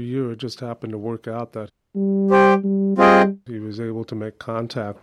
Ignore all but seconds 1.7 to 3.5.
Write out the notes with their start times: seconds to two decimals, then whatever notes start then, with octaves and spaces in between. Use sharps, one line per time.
1.96 G3
2.30 G4 C5 G5
2.64 G3
2.97 G3 C4 F4 G#4 D#5 G5